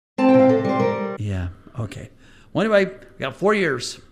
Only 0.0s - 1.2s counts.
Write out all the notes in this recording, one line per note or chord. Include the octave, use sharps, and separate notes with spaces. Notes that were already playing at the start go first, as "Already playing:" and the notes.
C4 A5
G5
C3
F5
C3 A4
G3 C5
G3 A#4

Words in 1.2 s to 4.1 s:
Yeah. Okay. Well, anyway, we got four years.